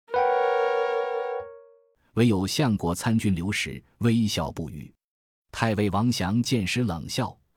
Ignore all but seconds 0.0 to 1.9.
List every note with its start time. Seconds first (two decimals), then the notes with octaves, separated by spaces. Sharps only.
0.14 A#4 B4 C#5 F#5 G5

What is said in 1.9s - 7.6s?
唯有相国参军刘石微笑不语。太尉王祥见时冷笑，